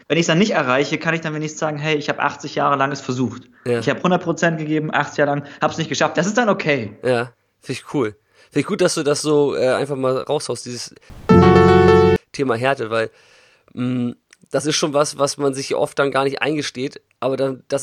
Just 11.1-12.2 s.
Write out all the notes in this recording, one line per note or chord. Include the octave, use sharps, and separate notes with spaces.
F#2 C#3 F3 A4
F#4
A4
F#4
A4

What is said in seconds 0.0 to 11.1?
wenn ich es dann nicht erreiche, kann ich dann wenigstens sagen, hey, ich habe 80 Jahre lang es versucht. Ja. Ich habe 100% gegeben, 80 Jahre lang, habe es nicht geschafft. Das ist dann okay. Ja, finde ich cool. Finde ich gut, dass du das so äh, einfach mal raushaust, dieses